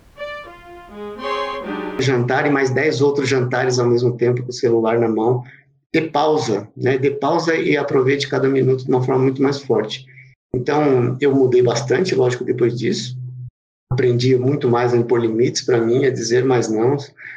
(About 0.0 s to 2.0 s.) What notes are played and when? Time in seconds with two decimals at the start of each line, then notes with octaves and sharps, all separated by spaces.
0.16 D5
0.49 F4
0.90 G#3
1.20 C4 G#4 C#5 G5 C6
1.61 F#3 G#3 D4 D#4 G4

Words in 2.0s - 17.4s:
jantar e mais dez outros jantares ao mesmo tempo com o celular na mão. Dê pausa, né? Dê pausa e aproveite cada minuto de uma forma muito mais forte. Então, eu mudei bastante, lógico, depois disso. Aprendi muito mais a impor limites para mim, a dizer mais não.